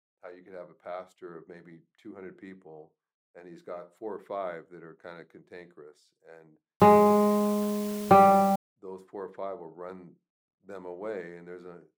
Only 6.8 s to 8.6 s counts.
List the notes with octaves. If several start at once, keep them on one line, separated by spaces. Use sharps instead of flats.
G#3
G3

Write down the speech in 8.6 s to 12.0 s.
those four or five will run them away, and there's a